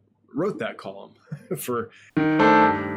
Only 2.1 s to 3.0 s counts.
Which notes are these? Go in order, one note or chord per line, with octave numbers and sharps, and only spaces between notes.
D#3
A3 D4 A4 C5
G2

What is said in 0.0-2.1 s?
wrote that column for